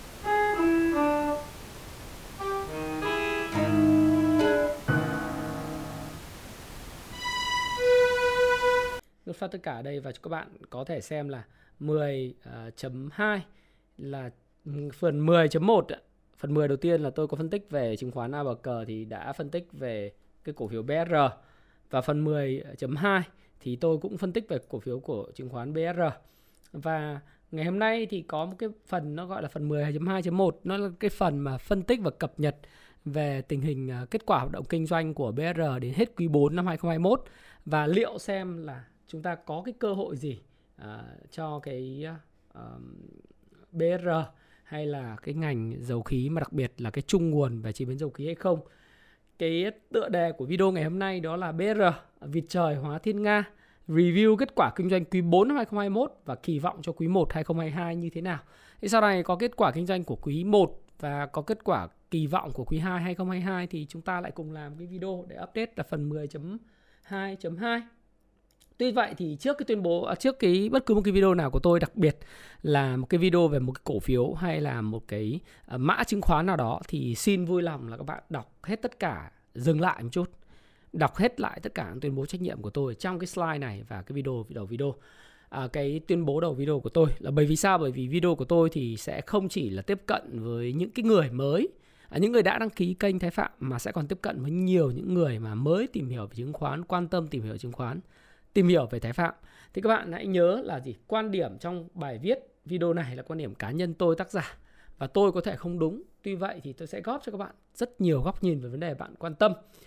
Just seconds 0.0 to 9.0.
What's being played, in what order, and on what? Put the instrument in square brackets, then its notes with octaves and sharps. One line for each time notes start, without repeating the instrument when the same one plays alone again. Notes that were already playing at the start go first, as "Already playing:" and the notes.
[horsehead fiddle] G#4
E4
D4
[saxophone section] G4
D#3
E4 G4 G#4
[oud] G#2 D#3 D#4 [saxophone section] E4
[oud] D4 G#4
[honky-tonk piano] A1 D#3 F#6
[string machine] B5
B4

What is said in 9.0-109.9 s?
Nút phát tất cả ở đây và các bạn có thể xem là 10.2 ờ, là phần 10.1 Phần 10 đầu tiên là tôi có phân tích về chứng khoán ABG thì đã phân tích về cái cổ phiếu BR và phần 10.2 thì tôi cũng phân tích về cổ phiếu của chứng khoán BR. Và ngày hôm nay thì có một cái phần nó gọi là phần 10.2.1 nó là cái phần mà phân tích và cập nhật về tình hình à, kết quả hoạt động kinh doanh của BR đến hết quý 4 năm 2021 và liệu xem là chúng ta có cái cơ hội gì uh, cho cái à, uh, BR hay là cái ngành dầu khí mà đặc biệt là cái trung nguồn về chế biến dầu khí hay không. Cái tựa đề của video ngày hôm nay đó là BR Vịt trời hóa thiên Nga review kết quả kinh doanh quý 4 năm 2021 và kỳ vọng cho quý 1 2022 như thế nào. Thì sau này có kết quả kinh doanh của quý 1 và có kết quả kỳ vọng của quý 2 2022 thì chúng ta lại cùng làm cái video để update là phần 10.2.2 Tuy vậy thì trước cái tuyên bố à, trước cái bất cứ một cái video nào của tôi, đặc biệt là một cái video về một cái cổ phiếu hay là một cái à, mã chứng khoán nào đó thì xin vui lòng là các bạn đọc hết tất cả dừng lại một chút. Đọc hết lại tất cả tuyên bố trách nhiệm của tôi trong cái slide này và cái video đầu video. À, cái tuyên bố đầu video của tôi là bởi vì sao? Bởi vì video của tôi thì sẽ không chỉ là tiếp cận với những cái người mới à, những người đã đăng ký kênh Thái Phạm mà sẽ còn tiếp cận với nhiều những người mà mới tìm hiểu về chứng khoán quan tâm tìm hiểu chứng khoán tìm hiểu về Thái Phạm. Thì các bạn hãy nhớ là gì? Quan điểm trong bài viết video này là quan điểm cá nhân tôi tác giả và tôi có thể không đúng. Tuy vậy thì tôi sẽ góp cho các bạn rất nhiều góc nhìn về vấn đề bạn quan tâm.